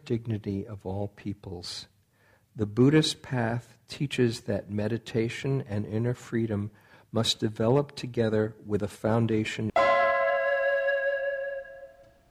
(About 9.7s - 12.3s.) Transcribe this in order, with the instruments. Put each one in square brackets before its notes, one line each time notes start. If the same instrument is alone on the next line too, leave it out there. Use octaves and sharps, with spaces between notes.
[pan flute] C#5 [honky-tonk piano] E5 F5 C6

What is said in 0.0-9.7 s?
dignity of all peoples. The Buddhist path teaches that meditation and inner freedom must develop together with a foundation